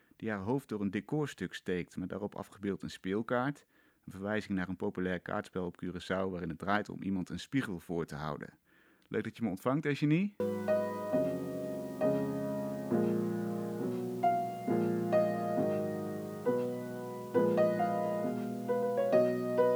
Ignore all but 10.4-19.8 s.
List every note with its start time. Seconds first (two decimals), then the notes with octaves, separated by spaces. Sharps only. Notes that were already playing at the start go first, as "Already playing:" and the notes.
Already playing: G#2 F#3 B4
10.68 D#5
11.12 F2 C#3 F#3 D#5
12.01 F2 C#3 G#3 D#5
12.91 A#2 F3 G#3
13.79 B2 F#3
14.23 F5
14.67 A#2 F3 G#3
15.12 D#5
15.57 G#2 D#3 F#3
16.45 B2 F#3 B4
17.34 A#2 F3 G#3 B4
17.57 D#5
17.79 F5
18.24 B2 G#3
18.68 B4
18.82 B4
18.97 C#5
19.12 B2 F#3 D#5
19.58 B4